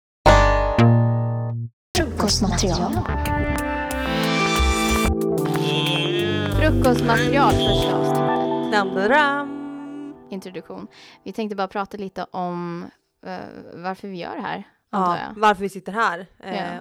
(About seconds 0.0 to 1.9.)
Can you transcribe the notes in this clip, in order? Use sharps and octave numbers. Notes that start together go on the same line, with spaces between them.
G1 D#3 G#3 D4
A#2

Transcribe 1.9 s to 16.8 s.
Frukostmaterial. Frukostmaterial avsnittet. Dam. Introduktion. Vi tänkte bara prata lite om eh, varför vi gör det här, Ja, varför vi sitter här eh, Ja.